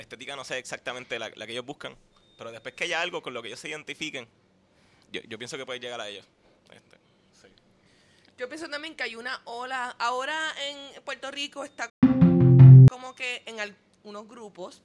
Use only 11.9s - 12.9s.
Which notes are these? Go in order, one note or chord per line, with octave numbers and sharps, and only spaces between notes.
C4
F3
C3
C3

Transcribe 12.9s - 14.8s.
como que en algunos grupos,